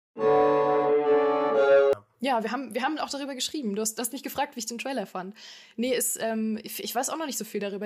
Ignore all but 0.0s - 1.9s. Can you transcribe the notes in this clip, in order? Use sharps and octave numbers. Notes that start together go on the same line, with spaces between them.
D3 B3 C#5 A5
C#4 A4 D5
G#4 C#5 F5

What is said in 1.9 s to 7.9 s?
habe. Ja, wir haben, wir haben auch darüber geschrieben. Du hast, du hast mich gefragt, wie ich den Trailer fand. Nee, ist, ähm, ich, ich weiß auch noch nicht so viel darüber.